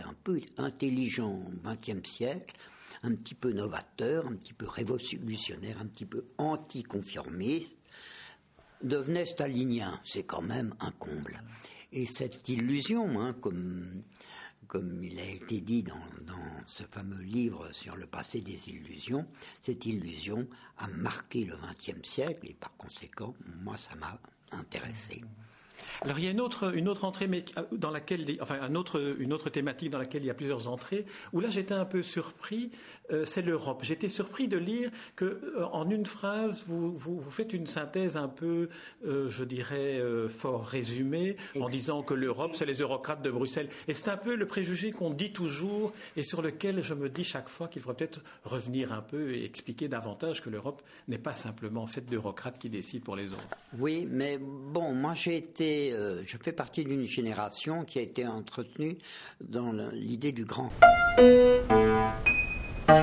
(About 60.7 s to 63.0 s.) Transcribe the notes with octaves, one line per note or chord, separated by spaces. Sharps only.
F5
B3
A2
D#7
D#3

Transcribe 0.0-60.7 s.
un peu intelligent au XXe siècle, un petit peu novateur, un petit peu révolutionnaire, un petit peu anticonformiste, devenait stalinien. C'est quand même un comble. Et cette illusion, hein, comme comme il a été dit dans, ce fameux livre sur le passé des illusions, cette illusion a marqué le XXe siècle et par conséquent, moi, ça m'a intéressé. Alors il y a une autre, une autre entrée, mais euh, dans laquelle, enfin un autre, une autre thématique dans laquelle il y a plusieurs entrées, où là j'étais un peu surpris, euh, c'est l'Europe. J'étais surpris de lire que euh, en une phrase vous, vous, faites une synthèse un peu, je dirais, fort résumée, en disant que l'Europe c'est les eurocrates de Bruxelles. Et c'est un peu le préjugé qu'on dit toujours et sur lequel je me dis chaque fois qu'il faudrait peut-être revenir un peu et expliquer davantage que l'Europe n'est pas simplement faite d'eurocrates qui décident pour les autres. Oui, mais bon, moi j'ai été euh, je fais partie d'une génération qui a été entretenue dans l'idée du grand